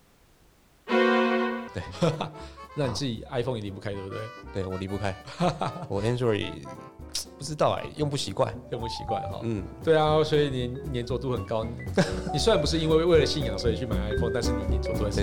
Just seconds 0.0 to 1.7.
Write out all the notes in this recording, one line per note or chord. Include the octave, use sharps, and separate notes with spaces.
A#3 F#4 B4 C5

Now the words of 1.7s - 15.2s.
对，那你自己 iPhone 也离不开，对不对？对我离不开，我 Android 不知道哎，用不习惯，用不习惯哈。嗯，对啊，所以你粘着度很高。你虽然不是因为为了信仰所以去买 iPhone，但是你粘着度在。